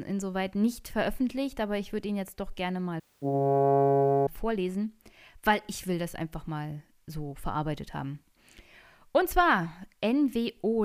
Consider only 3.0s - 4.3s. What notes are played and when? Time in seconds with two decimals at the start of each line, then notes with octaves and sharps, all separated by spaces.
3.24 C#3